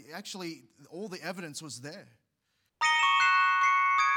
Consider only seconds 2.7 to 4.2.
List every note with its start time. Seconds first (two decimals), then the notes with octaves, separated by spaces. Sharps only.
2.81 A#5 D#6 A#6 C#7 D#7 G7
2.99 C#6 E7
3.20 F#6 C7 E7
3.61 C#6 C7 C#7
3.98 D#6 G#6 D7